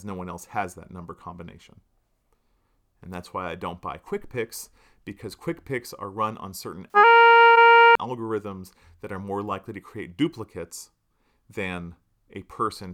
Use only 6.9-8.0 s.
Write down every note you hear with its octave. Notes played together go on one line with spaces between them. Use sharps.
G#4
A#4
A#4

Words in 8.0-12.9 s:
algorithms that are more likely to create duplicates than a person